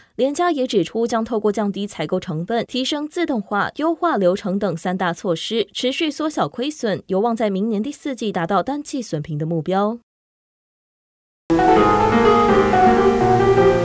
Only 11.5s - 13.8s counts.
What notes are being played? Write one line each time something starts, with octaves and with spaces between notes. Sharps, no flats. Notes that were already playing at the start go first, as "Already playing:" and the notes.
Already playing: E3
F#4
A4
G#2 G#4
A4
A#3
G#4
G#2 G4
F#4
A#3
G4
A#2 F#4
G4
F3 G4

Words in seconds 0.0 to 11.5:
联家也指出，将透过降低采购成本、提升自动化、优化流程等三大措施，持续缩小亏损，有望在明年第四季达到单季损平的目标。